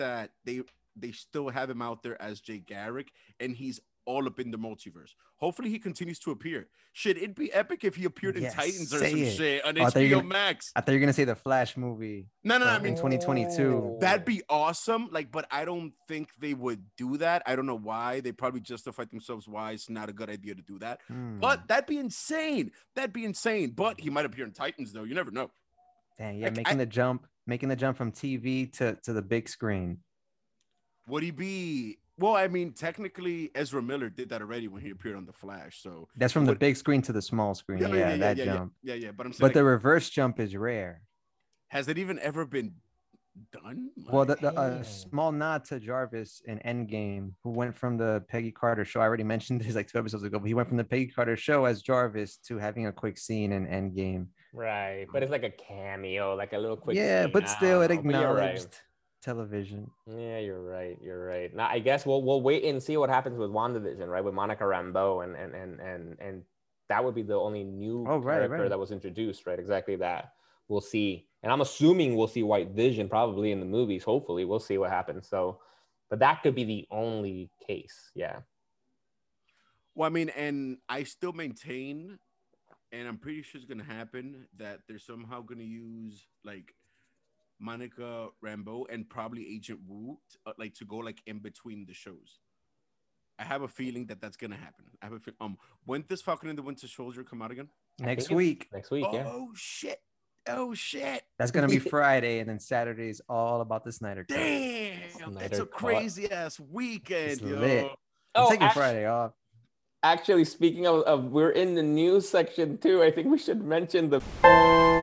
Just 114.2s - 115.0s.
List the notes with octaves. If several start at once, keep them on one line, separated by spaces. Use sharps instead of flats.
E3 C5 A5 C6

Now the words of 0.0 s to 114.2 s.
that they they still have him out there as Jay Garrick, and he's all up in the multiverse. Hopefully, he continues to appear. Shit, it'd be epic if he appeared in Yes, Titans or some it. shit on Oh, I thought you were HBO gonna- Max. I thought you were gonna say the Flash movie. No, no, no. I mean, in 2022. That'd be awesome. Like, but I don't think they would do that. I don't know why. They probably justified themselves why it's not a good idea to do that. Hmm. But that'd be insane. That'd be insane. But he might appear in Titans, though. You never know. Dang, yeah, like, making I- the jump, making the jump from TV to to the big screen. Would he be? Well, I mean, technically, Ezra Miller did that already when he appeared on The Flash. So That's from the big screen to the small screen. Yeah, that yeah, jump. yeah, yeah, yeah. But I'm saying, But like, the reverse jump is rare. Has it even ever been done? Well, the, the uh, small nod to Jarvis in Endgame, who went from the Peggy Carter show. I already mentioned this like two episodes ago, but he went from the Peggy Carter show as Jarvis to having a quick scene in Endgame. Right, but it's like a cameo, like a little quick. yeah, scene. but still, don't it but acknowledged television. Yeah, you're right. You're right. Now, I guess we'll we'll wait and see what happens with WandaVision, right? With Monica Rambeau, and and and and and that would be the only new Oh, right, character right. that was introduced, right? Exactly that. We'll see, and I'm assuming we'll see White Vision probably in the movies. Hopefully, we'll see what happens. So, but that could be the only case. Yeah. Well, I mean, and I still maintain, and I'm pretty sure it's gonna happen that they're somehow gonna use like Monica Rambeau and probably Agent Woo, t- uh, like to go like in between the shows. I have a feeling that that's gonna happen. I have a fe- um. When does Falcon and the Winter Soldier come out again? Next week, Next week. Yeah. Oh shit! Oh shit! that's gonna be Friday, and then Saturday is all about the Snyder Cut. Damn, that's Snyder a Cut. crazy ass weekend, It's yo. lit. I'm Oh, taking act- Friday off. Actually, speaking of, of, we're in the news section too. I think we should mention the